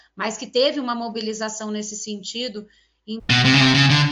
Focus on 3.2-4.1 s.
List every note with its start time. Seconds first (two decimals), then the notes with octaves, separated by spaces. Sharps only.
3.30 B2
3.45 C3
3.54 C#3
3.60 C3
3.74 C#3
3.90 D3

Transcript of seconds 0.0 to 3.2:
mas que teve uma mobilização nesse sentido em